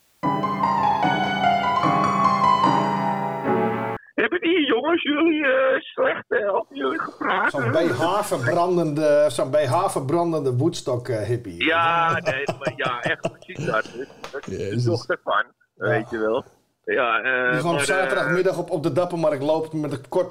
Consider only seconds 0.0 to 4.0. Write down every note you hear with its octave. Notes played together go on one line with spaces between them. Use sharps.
C#3 E3 G3 B5
C6
A#5
A5
G#5
C#3 E3 G3 F#5
F#5
F5
B5
C6
C#3 E3 G3 C#6
C#6
C6
B5
C#3 E3 G3 A#5
A#2 F#3 A3 C#4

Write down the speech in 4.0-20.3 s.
Hebben die jongens jullie eh, slecht eh, op jullie gepraat? Zo'n hè? BH-verbrandende, zo'n BH-verbrandende Woodstock eh, hippie. Ja, nee, maar ja, echt precies dat. Dat is de dochter van, weet je wel. Ja, eh, Die gewoon op eh, zaterdagmiddag op, op de Dappermarkt loopt met een kort